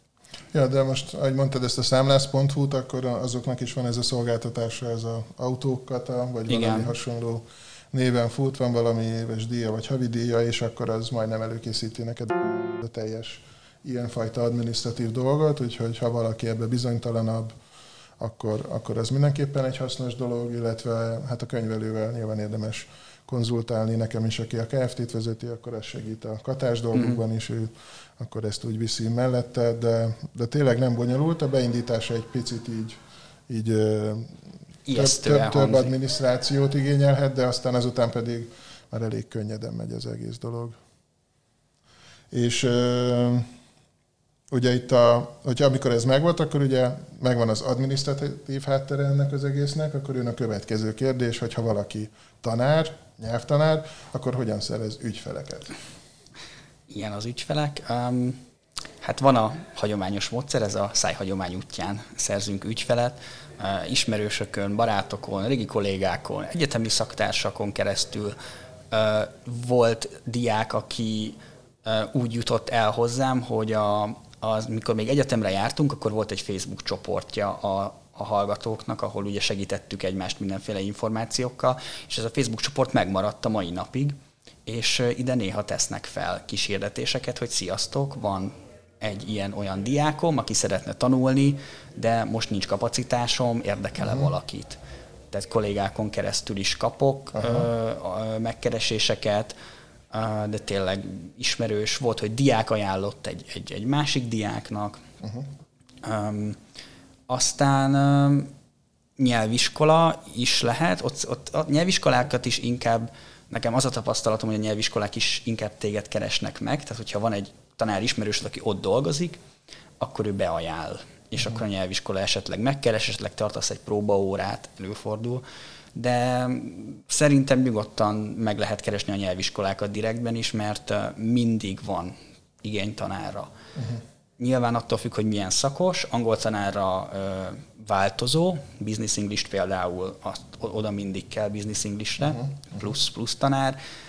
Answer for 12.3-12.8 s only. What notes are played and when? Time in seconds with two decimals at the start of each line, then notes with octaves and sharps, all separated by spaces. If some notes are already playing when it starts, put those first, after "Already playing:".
Already playing: F3 F#3 F4
12.42 A2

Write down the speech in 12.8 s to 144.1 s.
a teljes ilyenfajta administratív dolgot, úgyhogy ha valaki ebbe bizonytalanabb, akkor, akkor az mindenképpen egy hasznos dolog, illetve hát a könyvelővel nyilván érdemes konzultálni. Nekem is, aki a KFT-t vezeti, akkor ez segít a katás dolgokban is, ő akkor ezt úgy viszi mellette, de, de tényleg nem bonyolult, a beindítása egy picit így, így több, több, több adminisztrációt igényelhet, de aztán azután pedig már elég könnyeden megy az egész dolog. És ugye itt, a, hogyha amikor ez megvolt, akkor ugye megvan az adminisztratív háttere ennek az egésznek, akkor jön a következő kérdés, hogy ha valaki tanár, nyelvtanár, akkor hogyan szerez ügyfeleket? Ilyen az ügyfelek. Um, hát van a hagyományos módszer, ez a szájhagyomány útján szerzünk ügyfelet, uh, ismerősökön, barátokon, régi kollégákon, egyetemi szaktársakon keresztül. Uh, volt diák, aki uh, úgy jutott el hozzám, hogy a, az, mikor még egyetemre jártunk, akkor volt egy Facebook csoportja a, a hallgatóknak, ahol ugye segítettük egymást mindenféle információkkal, és ez a Facebook csoport megmaradt a mai napig, és ide néha tesznek fel kis hirdetéseket, hogy sziasztok, van egy ilyen-olyan diákom, aki szeretne tanulni, de most nincs kapacitásom, érdekele uh-huh. valakit. Tehát kollégákon keresztül is kapok uh-huh. megkereséseket, de tényleg ismerős volt, hogy diák ajánlott egy, egy, egy másik diáknak. Uh-huh. Um, aztán um, nyelviskola is lehet, ott, ott a nyelviskolákat is inkább, nekem az a tapasztalatom, hogy a nyelviskolák is inkább téged keresnek meg, tehát hogyha van egy tanár ismerős, aki ott dolgozik, akkor ő beajánl, és uh-huh. akkor a nyelviskola esetleg megkeres, esetleg tartasz egy próbaórát, előfordul, de szerintem nyugodtan meg lehet keresni a nyelviskolákat direktben is, mert mindig van igény tanára. Uh-huh. Nyilván attól függ, hogy milyen szakos, angol tanára ö, változó, business English például, azt, oda mindig kell business Englishre, uh-huh. plusz, plusz tanár.